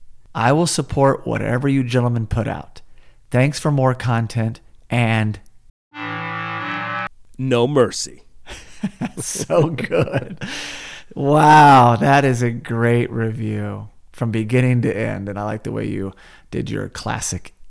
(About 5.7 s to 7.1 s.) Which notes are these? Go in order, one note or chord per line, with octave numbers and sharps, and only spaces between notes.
A2 E3 D4
A#2 F#3 D4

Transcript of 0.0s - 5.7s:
I will support whatever you gentlemen put out. Thanks for more content and